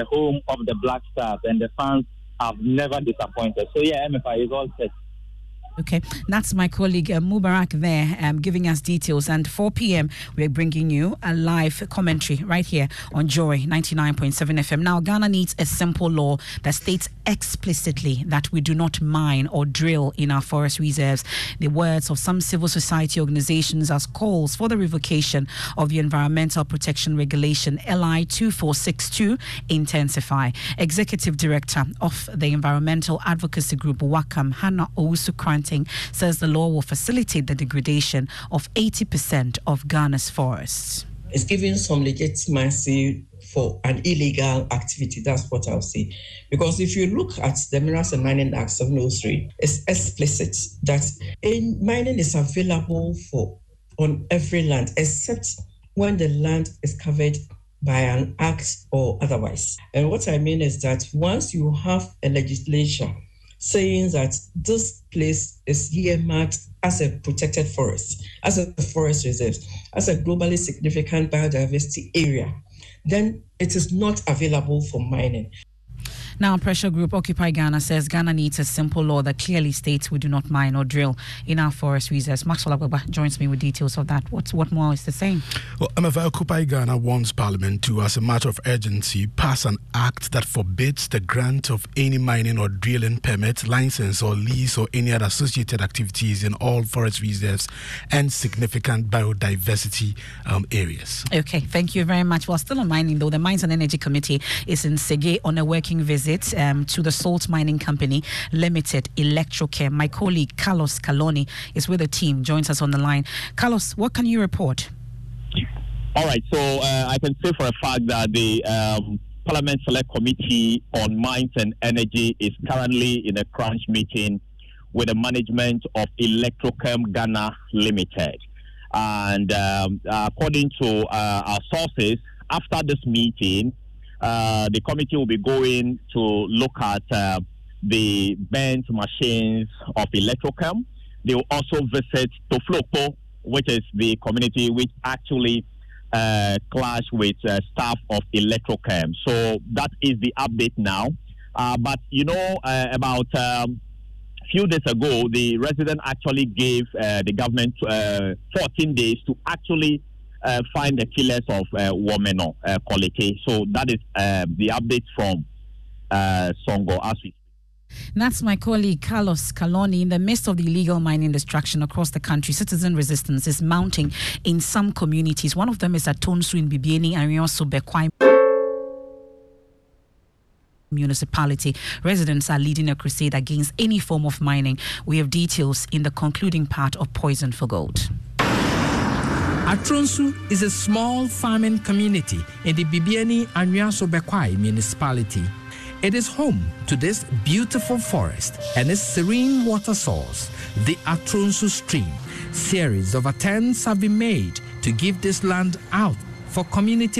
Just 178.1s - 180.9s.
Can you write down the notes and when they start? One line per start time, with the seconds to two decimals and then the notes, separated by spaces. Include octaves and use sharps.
178.21 C#4 D4 A4 C5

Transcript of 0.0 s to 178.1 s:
home of the Black Stars, and the fans have never disappointed. So, yeah, MFI is all set. Okay, that's my colleague uh, Mubarak there um, giving us details. And 4 p.m., we're bringing you a live commentary right here on Joy 99.7 FM. Now, Ghana needs a simple law that states explicitly that we do not mine or drill in our forest reserves. The words of some civil society organizations as calls for the revocation of the Environmental Protection Regulation LI 2462 intensify. Executive Director of the Environmental Advocacy Group, WACAM, Hannah Owusu Koranteng, says the law will facilitate the degradation of 80% of Ghana's forests. It's giving some legitimacy for an illegal activity. That's what I'll say. Because if you look at the Minerals and Mining Act 703, it's explicit that in mining is available for on every land except when the land is covered by an act or otherwise. And what I mean is that once you have a legislation saying that this place is earmarked as a protected forest, as a forest reserve, as a globally significant biodiversity area, then it is not available for mining. Now, pressure group Occupy Ghana says Ghana needs a simple law that clearly states we do not mine or drill in our forest reserves. Maxwell Agbagba joins me with details of that. What's, what more is the same? Well, MFI Occupy Ghana wants Parliament to, as a matter of urgency, pass an act that forbids the grant of any mining or drilling permit, license, or lease or any other associated activities in all forest reserves and significant biodiversity um, areas. Okay, thank you very much. Well, still on mining, though, the Mines and Energy Committee is in Sege on a working visit um, to the Salt Mining Company Limited, Electrochem. My colleague Carlos Caloni is with the team, joins us on the line. Carlos, what can you report? All right, so uh, I can say for a fact that the um, Parliament Select Committee on Mines and Energy is currently in a crunch meeting with the management of Electrochem Ghana Limited. And um, according to uh, our sources, after this meeting, uh, the committee will be going to look at uh, the burnt machines of Electrochem. They will also visit Toflokpo, which is the community which actually uh, with uh, staff of Electrochem. So that is the update now. Uh, but you know, uh, about um, few days ago, the resident actually gave uh, the government uh, 14 days to actually uh, find the killers of uh, Womeno uh. So that is uh, the update from uh, Songo as we that's my colleague Carlos Calony. In the midst of the illegal mining destruction across the country, citizen resistance is mounting in some communities. One of them is at Tonsu in Bibiani Anhwiaso Bekwai